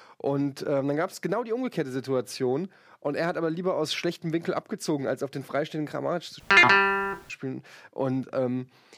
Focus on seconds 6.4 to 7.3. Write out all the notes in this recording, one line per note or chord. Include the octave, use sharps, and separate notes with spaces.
G3
F4
B2
G3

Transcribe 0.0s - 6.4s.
Und ähm, dann gab es genau die umgekehrte Situation. Und er hat aber lieber aus schlechtem Winkel abgezogen, als auf den freistehenden Kramaric zu